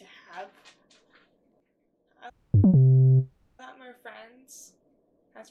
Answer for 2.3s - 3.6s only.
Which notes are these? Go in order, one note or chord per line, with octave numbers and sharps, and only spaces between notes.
G2
F#3
C3